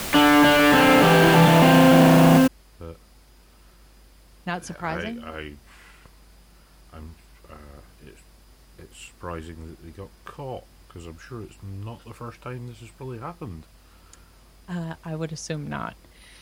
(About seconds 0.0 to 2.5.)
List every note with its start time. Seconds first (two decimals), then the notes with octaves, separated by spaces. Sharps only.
0.14 D3 D4
0.44 D4
0.59 D3
0.73 C4
1.03 E3 G4
1.24 E4
1.33 D4
1.47 E3
1.62 C4
1.91 E3